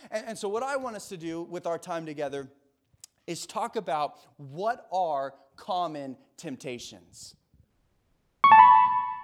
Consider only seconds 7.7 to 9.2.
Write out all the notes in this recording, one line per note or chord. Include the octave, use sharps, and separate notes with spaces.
C#6
A5
B5